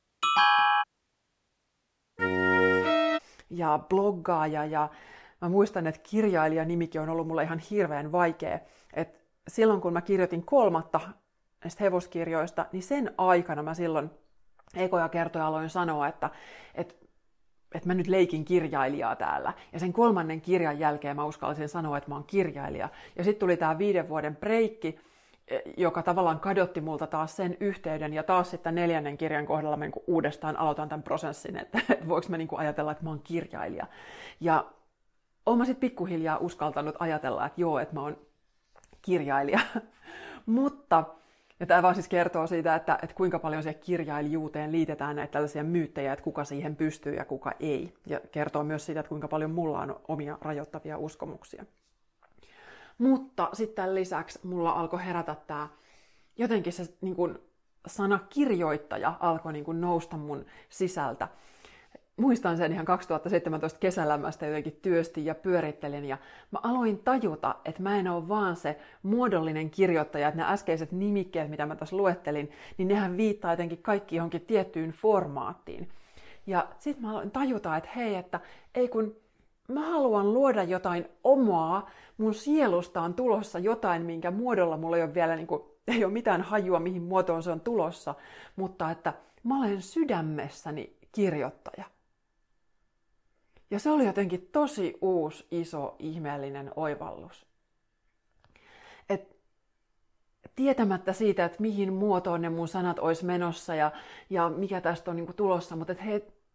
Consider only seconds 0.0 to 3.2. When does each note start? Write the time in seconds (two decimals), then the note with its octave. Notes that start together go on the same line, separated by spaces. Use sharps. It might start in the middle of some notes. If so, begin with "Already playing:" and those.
0.23 D6 E6 D#7 F#7
0.37 G#5 B5 C#6 G6 G#6 F#7
0.58 G#5
2.20 F#2 A#4
2.82 D#4 E5